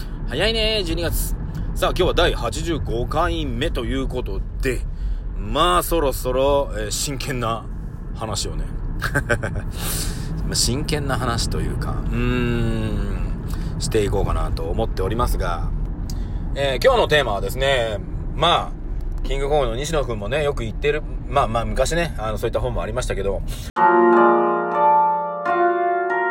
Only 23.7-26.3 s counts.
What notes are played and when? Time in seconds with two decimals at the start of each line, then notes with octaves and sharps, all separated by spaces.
23.76 F3 F#3 A#3 A#4
24.13 G#3 D5
24.71 A4 D5
25.45 F4 F#4 F5
26.10 A#4